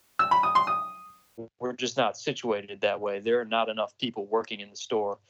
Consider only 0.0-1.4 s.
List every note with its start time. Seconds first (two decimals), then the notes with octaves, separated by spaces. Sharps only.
0.19 E6
0.31 B5
0.43 D#6
0.55 C6
0.67 D#6